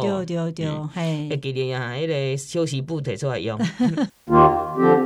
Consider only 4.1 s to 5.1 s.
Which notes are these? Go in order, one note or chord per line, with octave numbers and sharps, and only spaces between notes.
D#2 D#3 A#3 F4
D3 F3 C4 G4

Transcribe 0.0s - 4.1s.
对对对，嘿，呀，那个休息步提出来用，